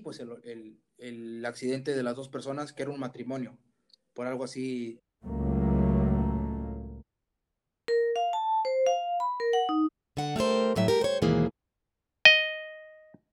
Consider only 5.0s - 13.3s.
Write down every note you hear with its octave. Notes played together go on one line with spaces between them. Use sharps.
C#2 A2 F#3 A3 A#3
A#4
F5
A5
C5
F5
B5
A#4
F#5
D#4
D3 F#5
A3 G4 A#4 C5
F2 A2 F#3 E5
A3 G4 A#4
C5 C#5
D#2 G#2 B2 E3 A#3 G#4
D#5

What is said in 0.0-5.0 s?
pues el, el, el accidente de las dos personas, que era un matrimonio por algo así